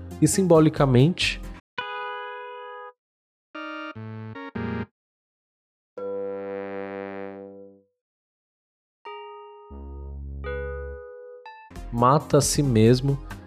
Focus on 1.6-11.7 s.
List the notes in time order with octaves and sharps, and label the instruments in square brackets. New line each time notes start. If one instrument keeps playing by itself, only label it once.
[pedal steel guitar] G#4 B4
[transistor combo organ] D#4 D5 F6
A2
C#4 A#4
F2 A#2 G3 G#3 A#3
[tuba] G2 [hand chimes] B4
[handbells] G#4 A#5
[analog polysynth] C#2
[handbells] G#4 B4
A5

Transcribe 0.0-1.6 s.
e simbolicamente